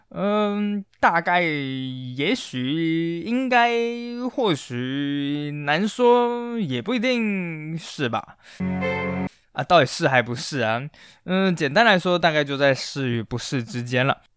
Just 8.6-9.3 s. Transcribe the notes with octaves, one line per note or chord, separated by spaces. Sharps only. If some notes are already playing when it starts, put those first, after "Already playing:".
Already playing: F#2 C#3 F#3
A4 C5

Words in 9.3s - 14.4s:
啊，到底是还不是啊？嗯，简单来说，大概就在是与不是之间了。